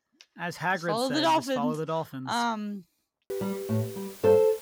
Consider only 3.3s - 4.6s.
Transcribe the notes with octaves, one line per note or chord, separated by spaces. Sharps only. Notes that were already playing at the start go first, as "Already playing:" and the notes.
Already playing: G4 B4
G3
A2
G3
G2 A4 C5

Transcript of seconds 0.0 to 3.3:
as hagrid follow the dolphins. follow the dolphins Um,